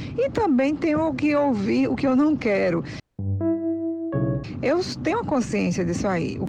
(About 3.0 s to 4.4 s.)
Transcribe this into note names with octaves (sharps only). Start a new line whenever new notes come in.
G2
E4
B1 C#3 C#5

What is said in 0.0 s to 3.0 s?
e também tenho que ouvir o que eu não quero.